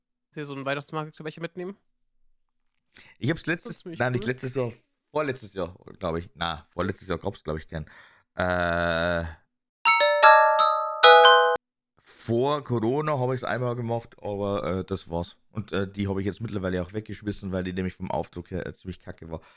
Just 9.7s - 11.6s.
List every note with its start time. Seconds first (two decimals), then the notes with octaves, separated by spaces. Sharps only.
9.85 A#5 E6 C#7
10.00 D5
10.23 D#5 A5 D6 E6 F6 G#6
10.59 D#6 E6
11.03 B4 E5 G#5 D#6 E6 F#6
11.24 C6 F#6 G6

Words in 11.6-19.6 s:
vor Corona habe ich es einmal gemacht, aber äh, das war's. Und äh, die habe ich jetzt mittlerweile auch weggeschmissen, weil die nämlich vom Aufdruck her äh, ziemlich kacke war.